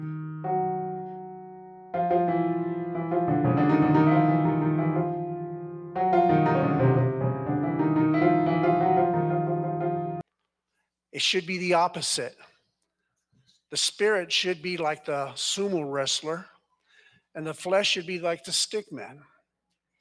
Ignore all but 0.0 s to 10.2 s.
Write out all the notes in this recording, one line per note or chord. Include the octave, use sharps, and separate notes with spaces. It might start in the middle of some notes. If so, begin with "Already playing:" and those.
Already playing: D#3
F#3 F#4
F3 F4
F3 F4
E3 E4
E3 E4
F3 F4
D3 D4
C#3 C#4
D3 D4
D#3 D#4
D3 D4
D#3 D#4
E4
F3 F4
E3 E4
D#3 D#4
D#3 D#4
E3 E4
F3 F4
F#3 F#4
F3 F4
D#3 D#4
D#3 D#4
C#4
D3 D4
C3 C4
C3 C4
C#3 C#4
D3 D4
E3 E4
D#3 D#4
D#3 D#4
E4
F3 F4
E3 E4
F3 F4
F#3 F#4
F3 F4
D#3 D#4
F3 F4
F3 F4
F3 F4
F3 F4